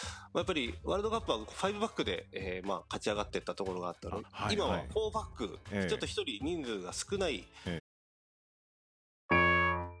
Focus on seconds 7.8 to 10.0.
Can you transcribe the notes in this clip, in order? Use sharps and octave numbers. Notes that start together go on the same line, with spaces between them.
F2 C#5 D7